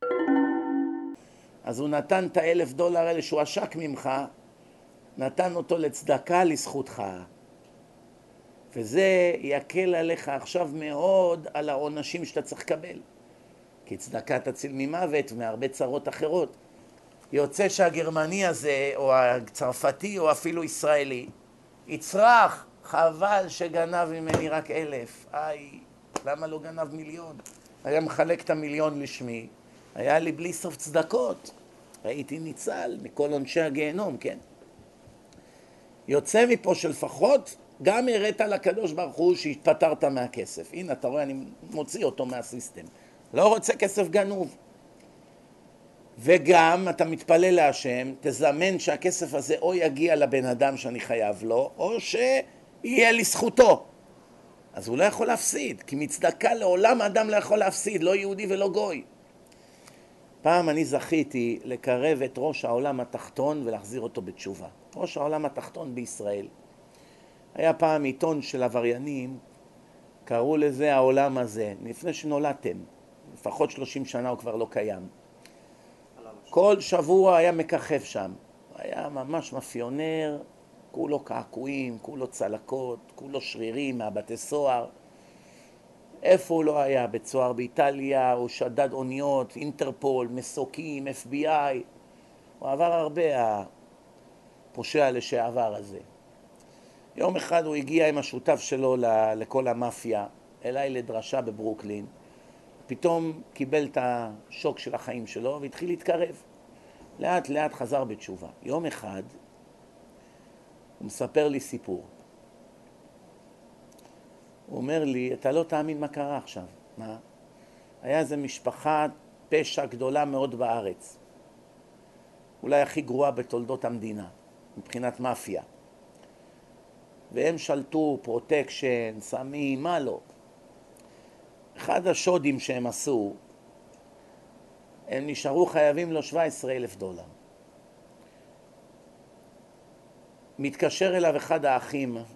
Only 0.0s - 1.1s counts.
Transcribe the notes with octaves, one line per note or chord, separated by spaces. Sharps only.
B4
F#4
E4
C#4
E4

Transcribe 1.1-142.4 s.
אז הוא נתן את האלף דולר האלה שהוא עשק ממך נתן אותו לצדקה לזכותך. וזה יקל עליך עכשיו מאוד על העונשים שאתה צריך לקבל. כי צדקה תציל ממוות ומהרבה צרות אחרות. יוצא שהגרמני הזה, או הצרפתי, או אפילו ישראלי, יצרח, חבל שגנב ממני רק אלף. איי, למה לא גנב מיליון? היה מחלק את המיליון לשמי, היה לי בלי סוף צדקות. הייתי ניצל מכל עונשי הגיהנום, כן? יוצא מפה שלפחות גם הראת לקדוש ברוך הוא שהתפטרת מהכסף. הנה, אתה רואה, אני מוציא אותו מהסיסטם. לא רוצה כסף גנוב. וגם אתה מתפלל להשם, תזמן שהכסף הזה או יגיע לבן אדם שאני חייב לו, או שיהיה לזכותו. אז הוא לא יכול להפסיד, כי מצדקה לעולם האדם לא יכול להפסיד, לא יהודי ולא גוי. פעם אני זכיתי לקרב את ראש העולם התחתון ולהחזיר אותו בתשובה. ראש העולם התחתון בישראל. היה פעם עיתון של עבריינים, קראו לזה העולם הזה, לפני שנולדתם, לפחות שלושים שנה הוא כבר לא קיים. כל שבוע היה מככב שם, היה ממש מאפיונר, כולו קעקועים, כולו צלקות, כולו שרירים מהבתי סוהר. איפה הוא לא היה? בית סוהר באיטליה, הוא שדד אוניות, אינטרפול, מסוקים, FBI. הוא עבר הרבה, הפושע לשעבר הזה. יום אחד הוא הגיע עם השותף שלו לכל המאפיה, אליי לדרשה בברוקלין, פתאום קיבל את השוק של החיים שלו והתחיל להתקרב. לאט לאט חזר בתשובה. יום אחד הוא מספר לי סיפור. הוא אומר לי, אתה לא תאמין מה קרה עכשיו. מה? היה איזו משפחה פשע גדולה מאוד בארץ. אולי הכי גרועה בתולדות המדינה, מבחינת מאפיה. והם שלטו, פרוטקשן, סמים, מה לא. אחד השודים שהם עשו, הם נשארו חייבים לו 17 אלף דולר. מתקשר אליו אחד האחים,